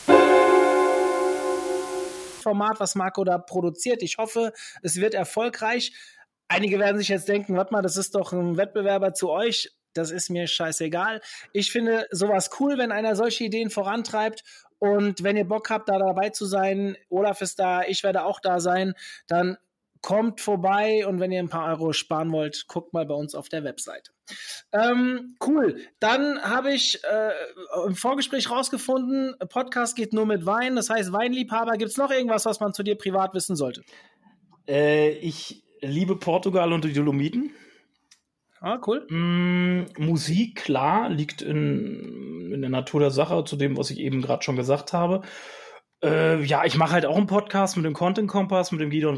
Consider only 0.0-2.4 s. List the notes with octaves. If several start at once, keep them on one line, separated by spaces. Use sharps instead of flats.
D4 F4 F#4 G#4 C5